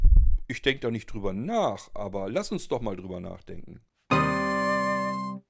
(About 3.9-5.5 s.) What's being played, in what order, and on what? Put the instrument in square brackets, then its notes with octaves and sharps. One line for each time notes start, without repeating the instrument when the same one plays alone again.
[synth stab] D#2 D#3 D#6 [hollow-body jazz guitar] C3 G3 [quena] D5 [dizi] C6